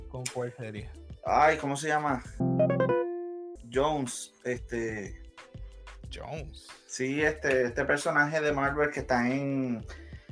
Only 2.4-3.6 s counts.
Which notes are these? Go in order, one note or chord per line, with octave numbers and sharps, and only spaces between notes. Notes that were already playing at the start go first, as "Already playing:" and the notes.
Already playing: C2 C3 F3
D#5
C#5
C5
F4 B4